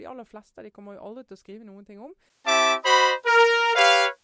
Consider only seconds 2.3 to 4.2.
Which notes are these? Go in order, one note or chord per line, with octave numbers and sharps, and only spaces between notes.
C4 E4 G4 E5 A5 D6
F#4 C5 D#5 B5
A#4
G4 B4 C#5 F5